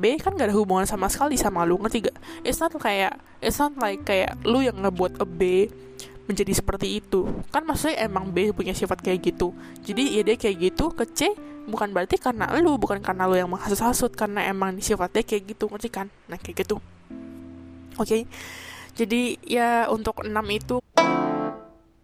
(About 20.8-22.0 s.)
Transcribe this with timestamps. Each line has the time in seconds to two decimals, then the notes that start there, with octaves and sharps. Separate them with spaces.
20.96 D3 F3 A3 C4 E4